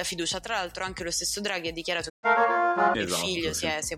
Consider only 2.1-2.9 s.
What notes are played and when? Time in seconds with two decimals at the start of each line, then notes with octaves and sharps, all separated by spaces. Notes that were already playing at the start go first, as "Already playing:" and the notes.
2.25 A3 A#4 F5
2.37 A#3 C#5
2.49 F4
2.77 F#3 G#3 F4